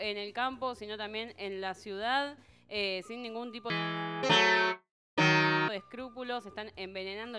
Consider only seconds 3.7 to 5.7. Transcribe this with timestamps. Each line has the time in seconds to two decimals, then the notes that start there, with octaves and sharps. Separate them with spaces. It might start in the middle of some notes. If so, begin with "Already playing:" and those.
Already playing: E3 G#3
4.23 C4
4.29 F#3 A3
5.18 D#3 F#3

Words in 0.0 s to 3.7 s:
en el campo, sino también en la ciudad, eh, sin ningún tipo